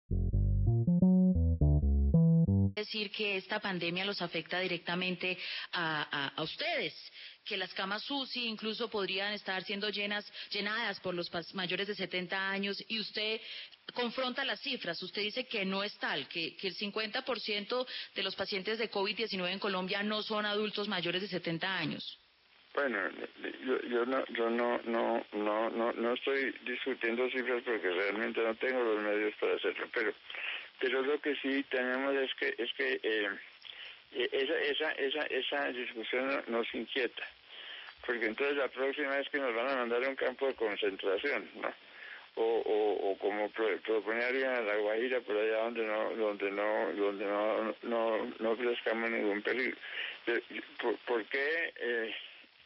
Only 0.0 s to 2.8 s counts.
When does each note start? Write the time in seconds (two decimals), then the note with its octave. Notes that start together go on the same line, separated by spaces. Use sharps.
0.11 F1
0.33 G1
0.67 A#2
0.87 F3
1.02 F#3
1.35 E2
1.61 D2
1.82 C#2
2.14 E3
2.48 G2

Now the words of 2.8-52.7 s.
decir que esta pandemia los afecta directamente a, a- a ustedes que las camas UCI incluso podrían estar siendo llenas, llenadas por los mayores de 70 años y usted confronta las cifras. Usted dice que no es tal, que, que el 50% de los pacientes de COVID-19 en Colombia no son adultos mayores de 70 años. Bueno, yo, yo no, yo no, no, no, no, no estoy discutiendo cifras porque realmente no tengo los medios para hacerlo, pero, pero lo que sí tenemos es que, es que eh, eh, esa, esa, esa, esa discusión nos inquieta, porque entonces la próxima vez que nos van a mandar a un campo de concentración, ¿no? O, o, o como pro- propone alguien a la Guajira por allá donde no donde no donde no no no ofrezcamos ningún peligro Eh, ¿por, por qué eh,